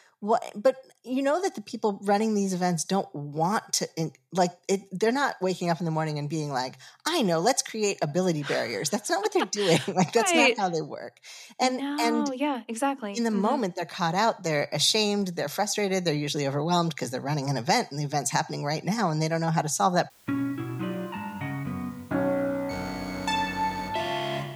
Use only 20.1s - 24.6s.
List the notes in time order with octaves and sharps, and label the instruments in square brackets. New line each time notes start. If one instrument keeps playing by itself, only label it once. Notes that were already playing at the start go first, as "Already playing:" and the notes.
[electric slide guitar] B2 C#4
B2 E4
F#3 D#4 F4 G4 D5
G2 G#3 A5 A#5
C#3 D#5 F#5
F#2 B3
[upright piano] B1 C#4
[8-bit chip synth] G1 F#2 C#7
[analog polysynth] A5
[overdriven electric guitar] C#2 E5 [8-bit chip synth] F4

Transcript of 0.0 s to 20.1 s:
what but you know that the people running these events don't want to like it, they're not waking up in the morning and being like i know let's create ability barriers. That's not what they're doing. Like that's right. not how they work. And no, and yeah exactly. in the mm-hmm. moment they're caught out they're ashamed they're frustrated they're usually overwhelmed because they're running an event and the event's happening right now and they don't know how to solve that